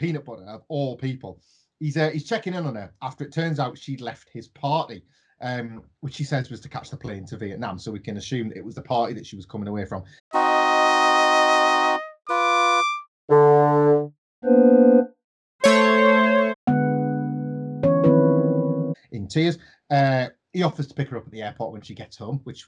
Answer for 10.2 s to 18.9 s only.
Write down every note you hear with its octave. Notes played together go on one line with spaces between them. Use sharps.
C4 D#4 F#4 D#5
F4 B4 D6
D3
A#3 B3 D4 B4 C5
A3 C5 C#5
D3 G#3 B3 F#5
E3 B3 C#4 C#5
D#3 F3 B3 C4 E4 B4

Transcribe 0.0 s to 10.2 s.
Peanut Butter of all people. He's uh, he's checking in on her after it turns out she'd left his party, um, which he says was to catch the plane to Vietnam. So we can assume it was the party that she was coming away from